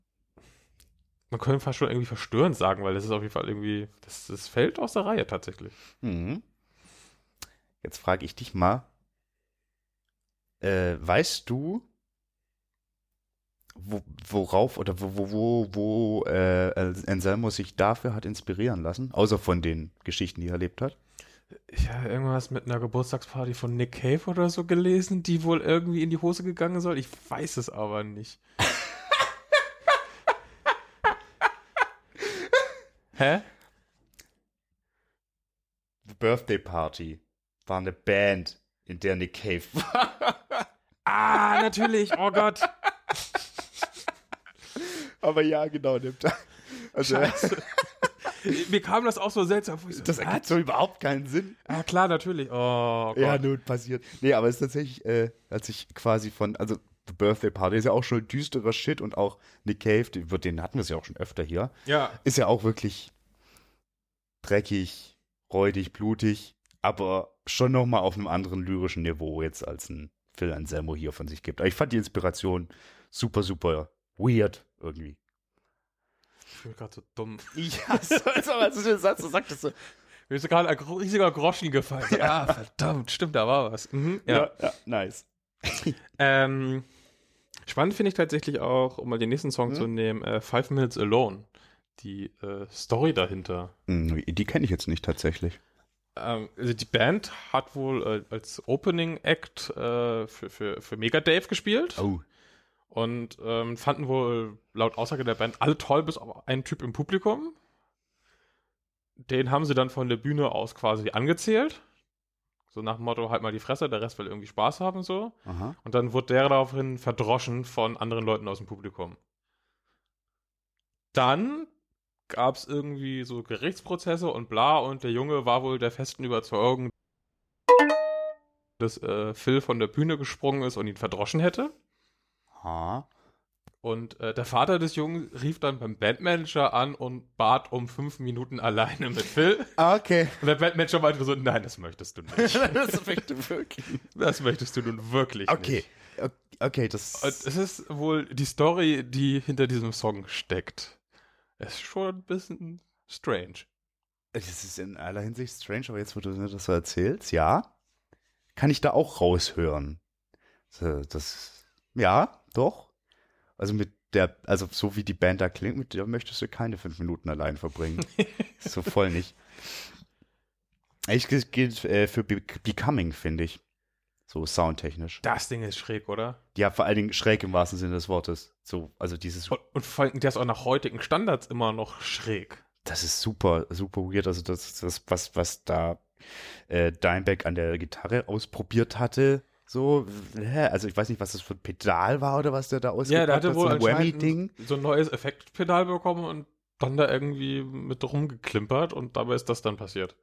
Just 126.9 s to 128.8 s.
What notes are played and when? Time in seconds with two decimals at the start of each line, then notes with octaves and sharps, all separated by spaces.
127.69 B4
127.79 D4
127.89 D#5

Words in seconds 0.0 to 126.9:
Man könnte fast schon irgendwie verstörend sagen, weil das ist auf jeden Fall irgendwie, das, das fällt aus der Reihe tatsächlich. Mhm. Jetzt frage ich dich mal, äh, weißt du, wo, worauf oder wo, wo, wo, wo äh, Anselmo sich dafür hat inspirieren lassen, außer von den Geschichten, die er erlebt hat? Ich habe irgendwas mit einer Geburtstagsparty von Nick Cave oder so gelesen, die wohl irgendwie in die Hose gegangen soll. Ich weiß es aber nicht. Hä? The Birthday Party war eine Band, in der Nick Cave war. Ah, natürlich. Oh Gott. Aber ja, genau, nimmt er. Also, Scheiße. Mir kam das auch so seltsam vor. So, das ergibt so überhaupt keinen Sinn. Ah, klar, natürlich. Oh Gott. Ja, nun passiert. Nee, aber es ist tatsächlich, äh, als ich quasi von, also The Birthday Party ist ja auch schon düsterer Shit und auch Nick Cave, den, wird- den hatten wir es ja auch schon öfter hier, ja. ist ja auch wirklich dreckig, räudig, blutig, aber schon noch mal auf einem anderen lyrischen Niveau jetzt als ein Phil Anselmo hier von sich gibt. Aber ich fand die Inspiration super, super weird irgendwie. Ich fühle gerade so dumm. Ja, so, als du den Satz so sagtest, so, Mir ist gerade ein riesiger Groschen gefallen. Ja, verdammt, stimmt, da war was. Mhm, ja. ja, ja, nice. Ähm, spannend finde ich tatsächlich auch, um mal den nächsten Song Mhm. zu nehmen, äh, Five Minutes Alone. Die äh, Story dahinter. Hm, Die kenne ich jetzt nicht tatsächlich. Ähm, also die Band hat wohl äh, als Opening Act äh, für, für, für Mega Dave gespielt Oh. und ähm, fanden wohl laut Aussage der Band alle toll, bis auf einen Typ im Publikum. Den haben sie dann von der Bühne aus quasi angezählt. So nach dem Motto, halt mal die Fresse, der Rest will irgendwie Spaß haben, so. Aha. Und dann wurde der daraufhin verdroschen von anderen Leuten aus dem Publikum. Dann gab es irgendwie so Gerichtsprozesse und bla und der Junge war wohl der festen Überzeugung,